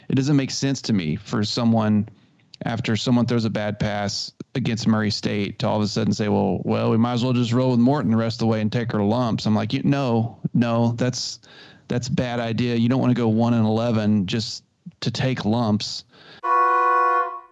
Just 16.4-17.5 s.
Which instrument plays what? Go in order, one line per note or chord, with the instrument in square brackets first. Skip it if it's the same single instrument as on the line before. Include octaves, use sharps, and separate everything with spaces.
[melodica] F4 F#4 B4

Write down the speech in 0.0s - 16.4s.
It doesn't make sense to me for someone after someone throws a bad pass against Murray State to all of a sudden say, "Well, well, we might as well just roll with Morton the rest of the way and take her lumps." I'm like, no, no, that's that's bad idea. You don't want to go one and eleven just to take lumps.